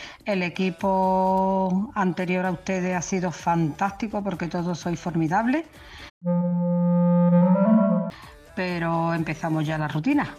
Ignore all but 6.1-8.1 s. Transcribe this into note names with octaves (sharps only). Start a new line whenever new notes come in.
F3
F3
F3
F#3
G3
A3
G3
F3